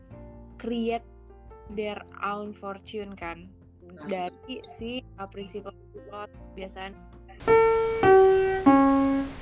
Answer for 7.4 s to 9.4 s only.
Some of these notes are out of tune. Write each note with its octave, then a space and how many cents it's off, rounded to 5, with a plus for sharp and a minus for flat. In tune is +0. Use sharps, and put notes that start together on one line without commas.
A4 +40
G4 -45
C#4 -25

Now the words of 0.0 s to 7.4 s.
create their own fortune kan dari si uh, prinsip kebiasaan